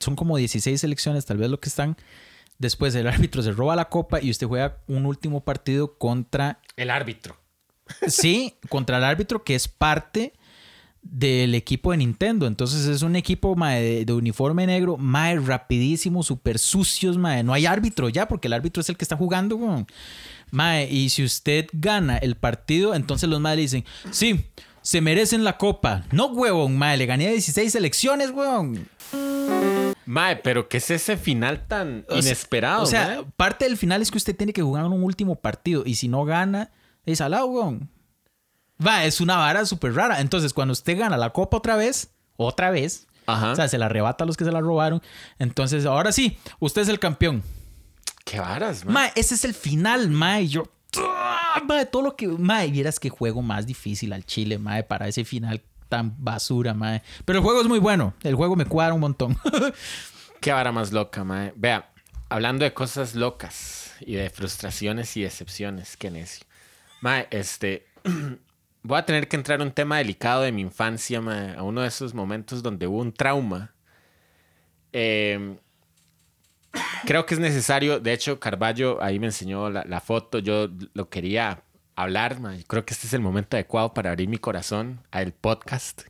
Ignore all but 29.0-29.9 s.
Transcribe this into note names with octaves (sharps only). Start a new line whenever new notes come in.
C#4
G#3 F#4
G3 G4
C4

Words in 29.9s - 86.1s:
Mae, pero ¿qué es ese final tan O sea- inesperado? O sea, mae? parte del final es que usted tiene que jugar un último partido y si no gana, es weón. Va, es una vara súper rara. Entonces, cuando usted gana la copa otra vez, otra vez, Ajá. o sea, se la arrebata a los que se la robaron. Entonces, ahora sí, usted es el campeón. Qué varas, mae. Ma, ese es el final, ma. Y yo, ¡ah! ma, todo lo que, ma, y vieras que juego más difícil al Chile, ma, para ese final tan basura, ma. Pero el juego es muy bueno. El juego me cuadra un montón. Qué vara más loca, mae. Vea, hablando de cosas locas y de frustraciones y decepciones, qué necio. Mae, este. Voy a tener que entrar a un tema delicado de mi infancia, mae, a uno de esos momentos donde hubo un trauma. Eh, creo que es necesario. De hecho, Carballo ahí me enseñó la foto. Yo lo quería hablar, mae. Creo que este es el momento adecuado para abrir mi corazón al podcast.